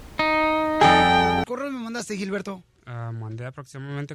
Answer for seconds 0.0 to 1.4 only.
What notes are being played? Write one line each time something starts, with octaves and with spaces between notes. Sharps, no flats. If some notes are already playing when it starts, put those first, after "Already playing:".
D#4
F2 G3 G#4 A4 G5